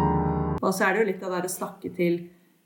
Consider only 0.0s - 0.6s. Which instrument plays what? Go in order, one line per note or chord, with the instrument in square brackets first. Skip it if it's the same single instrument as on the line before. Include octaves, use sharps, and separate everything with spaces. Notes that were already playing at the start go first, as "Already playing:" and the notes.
Already playing: [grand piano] D#2 D3 F3 G#3 A#5 B5